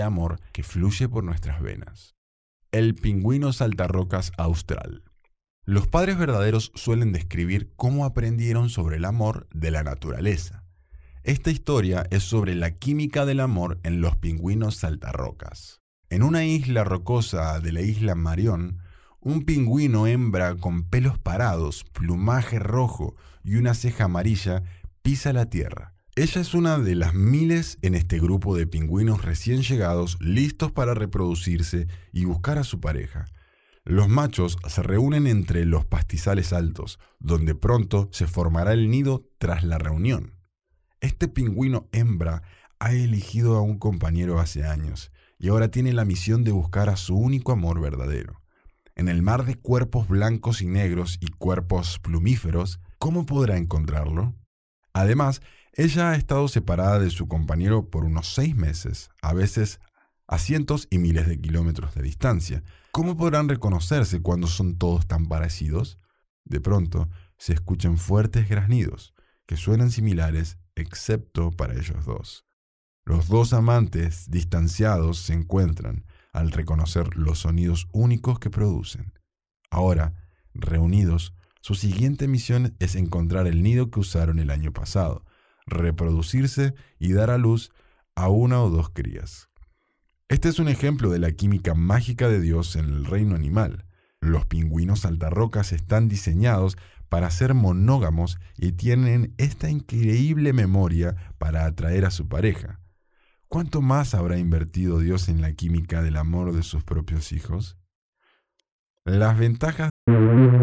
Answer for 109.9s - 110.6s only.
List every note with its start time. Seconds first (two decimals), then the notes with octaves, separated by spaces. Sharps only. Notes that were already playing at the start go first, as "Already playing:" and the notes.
110.07 A#2
110.17 A2
110.28 A#2
110.37 C3
110.46 B2